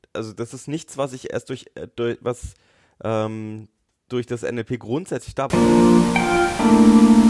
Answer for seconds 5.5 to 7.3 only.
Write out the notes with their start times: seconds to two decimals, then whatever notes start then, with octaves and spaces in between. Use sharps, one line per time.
5.53 F3 A#3 D4
6.16 F4 G5
6.59 A3 A#3 D4 E4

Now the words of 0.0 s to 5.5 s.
also das ist nichts, was ich erst durch, äh, durch was ähm, durch das NLP grundsätzlich da